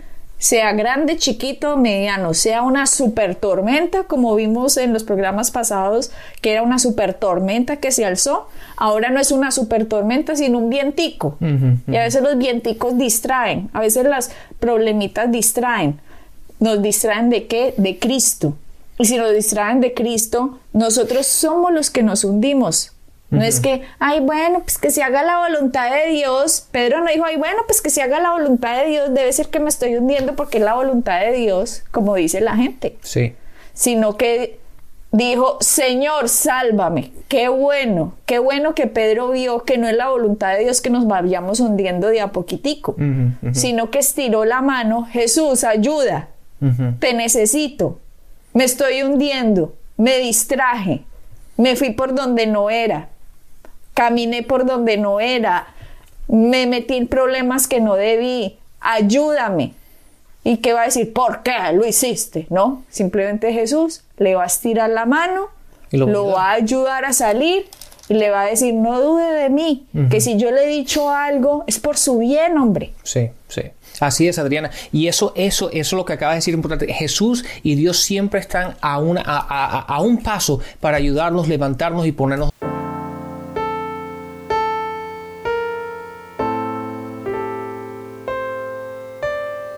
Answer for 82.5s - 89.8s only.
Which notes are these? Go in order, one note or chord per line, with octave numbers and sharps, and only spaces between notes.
F2 D3 A3 C4 A4
A4
A4
A#4
A2 A3 C4 A4
G4
A4
C5
D5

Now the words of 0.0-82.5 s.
sea grande, chiquito, mediano, sea una super tormenta, como vimos en los programas pasados, que era una super tormenta que se alzó, ahora no es una super tormenta, sino un vientico. Y a veces los vienticos distraen, a veces las problemitas distraen. ¿Nos distraen de qué? De Cristo. Y si nos distraen de Cristo, nosotros somos los que nos hundimos. No es que, ay, bueno, pues que se haga la voluntad de Dios. Pedro no dijo, ay, bueno, pues que se haga la voluntad de Dios. Debe ser que me estoy hundiendo porque es la voluntad de Dios, como dice la gente. Sí. Sino que dijo, Señor, sálvame. Qué bueno, qué bueno que Pedro vio que no es la voluntad de Dios que nos vayamos hundiendo de a poquitico, sino que estiró la mano, Jesús, ayuda, te necesito, me estoy hundiendo, me distraje, me fui por donde no era, caminé por donde no era, me metí en problemas que no debí, ayúdame. ¿Y qué va a decir? ¿Por qué lo hiciste? No, simplemente Jesús le va a estirar la mano, lo, va a ayudar a salir y le va a decir, no dude de mí, que si yo le he dicho algo es por su bien, hombre. Sí, sí. Así es, Adriana. Y eso, eso, eso es lo que acaba de decir importante. Jesús y Dios siempre están a, una, a, un paso para ayudarnos, levantarnos y ponernos